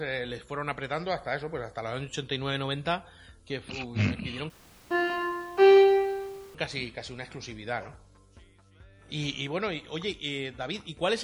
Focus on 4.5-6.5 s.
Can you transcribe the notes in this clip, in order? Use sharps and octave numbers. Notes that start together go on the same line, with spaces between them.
F4
G4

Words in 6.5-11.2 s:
casi, casi una exclusividad, ¿no? Y, y bueno, y, oye, David, ¿y cuál es